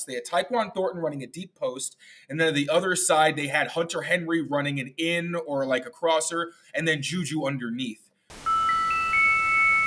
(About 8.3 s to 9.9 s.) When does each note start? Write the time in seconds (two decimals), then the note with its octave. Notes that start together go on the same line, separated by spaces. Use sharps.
8.46 E6
8.69 B6
8.90 E7
9.13 C#7